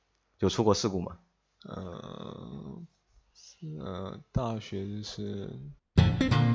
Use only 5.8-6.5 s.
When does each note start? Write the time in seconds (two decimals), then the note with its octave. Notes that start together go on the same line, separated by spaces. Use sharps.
5.97 F2 A2 D3 A3
6.21 C4
6.31 A#2 D3 A#3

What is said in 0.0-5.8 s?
有出过事故吗？嗯，呃，大学是